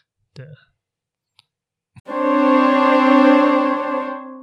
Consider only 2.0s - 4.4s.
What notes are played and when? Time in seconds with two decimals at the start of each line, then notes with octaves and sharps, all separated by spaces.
2.11 C4 D4 C5 C#5